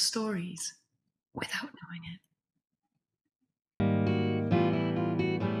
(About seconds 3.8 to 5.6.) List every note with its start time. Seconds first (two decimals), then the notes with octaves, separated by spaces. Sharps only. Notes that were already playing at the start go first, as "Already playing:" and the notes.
Already playing: G#2 D#3 G3 A#3
4.06 F#4
4.51 A2 E3 G3 B3 F4
4.73 E4
4.96 F4
5.19 F#4
5.40 A2 E3 G3 B3 G#4